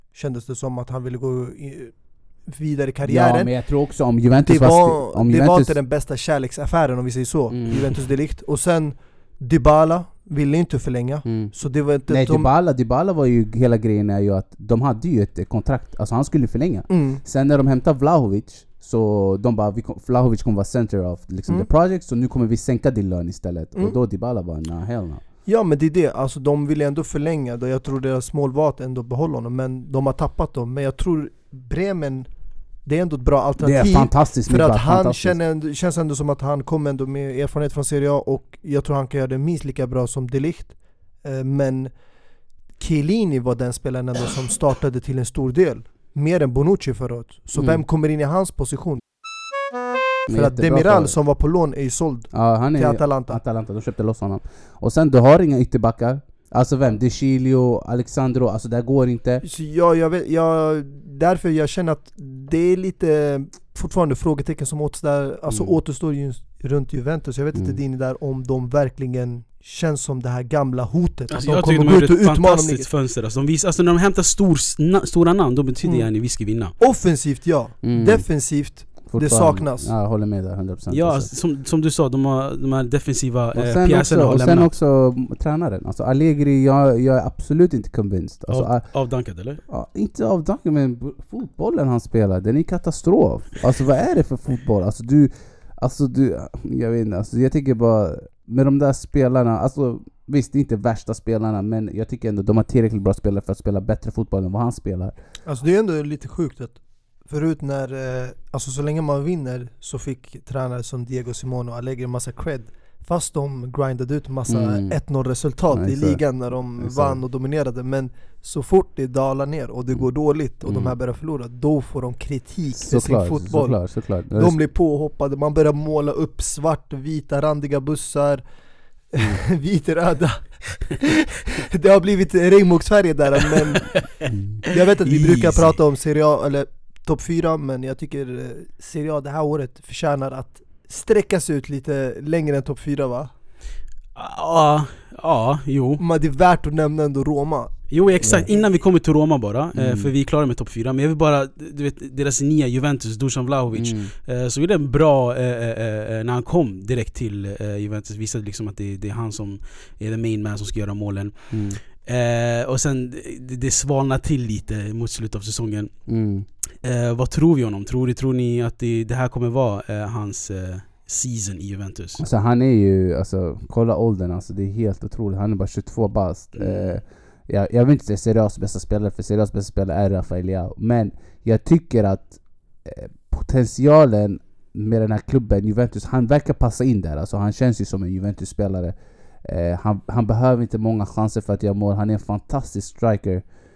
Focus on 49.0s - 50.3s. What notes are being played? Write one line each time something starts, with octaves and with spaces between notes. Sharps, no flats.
E6
C#5
B3
C5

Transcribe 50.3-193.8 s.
För att Demiral som var på lån är ju såld Ja, han är till Atalanta. Atalanta, de köpte loss honom. Och sen du har inga ytterbackar. Alltså vem? De Chilio, Alexandro, alltså det går inte. Så jag, jag vet, jag, därför jag känner att det är lite fortfarande frågetecken som återstår, alltså Mm. återstår i, runt Juventus. Jag vet inte Mm. din där om de verkligen känns som det här gamla hotet. Alltså, att jag de tycker kommer de gjorde och ett fantastiskt fönster. Alltså, de visar, alltså, när de hämtar stor, na, stora namn, då betyder Mm. det att vi ska vinna. Offensivt ja, Mm. defensivt Fortfarande. saknas. Ja, jag håller med där 100% Ja, alltså. som, som du sa, de, har, de här defensiva Och eh, sen, också, pjäserna har och sen lämnat. också tränaren, alltså Allegri, jag, jag är absolut inte convinced. Alltså, Av, avdankad eller? ja, inte av Duncan, men fotbollen han spelar, den är katastrof. Alltså vad är det för fotboll? Alltså du, alltså du, jag vet inte, alltså, jag tycker bara med de där spelarna, alltså visst det är inte värsta spelarna men jag tycker ändå de har tillräckligt bra spelare för att spela bättre fotboll än vad han spelar. Alltså det är ändå lite sjukt att förut när, eh, alltså så länge man vinner så fick tränare som Diego Simone och Allegri massa cred Fast de grindade ut massa Mm. 1-0 resultat Ja, i ligan när de Exakt. vann och dominerade Men så fort det dalar ner och det går dåligt och Mm. de här börjar förlora Då får de kritik för sin Såklart, fotboll såklart, såklart. De blir påhoppade, man börjar måla upp svart, vita, randiga bussar Mm. Vitröda Det har blivit regnbågsfärger där men Mm. Jag vet att vi brukar prata om Serie A, eller topp 4 men jag tycker eh, Serie A det här året förtjänar att sträckas ut lite längre än topp 4 va? Ja, ja, jo. Men det är värt att nämna ändå Roma Jo exakt, innan vi kommer till Roma bara, eh, Mm. för vi är klara med topp 4 Men jag vill bara, du vet deras nya Juventus, Dusan Vlahovic Mm. eh, Så gjorde en bra, när han kom direkt till Juventus Visade liksom att det, det är han som är the main man som ska göra målen Mm. Eh, Och sen, det, det svalnar till lite mot slutet av säsongen Mm. eh, Vad tror vi honom? Tror, tror ni att det, det här kommer vara eh, hans eh, season i Juventus? Alltså han är ju, alltså kolla åldern alltså, det är helt otroligt. Han är bara 22 bast. Mm. Eh, jag, jag vill inte säga Serias bästa spelare, för Serias bästa spelare är Rafael Leao. Men jag tycker att eh, potentialen med den här klubben, Juventus, han verkar passa in där. Alltså han känns ju som en Juventus-spelare. Eh, han, han behöver inte många chanser för att göra mål, han är en fantastisk striker. Eh,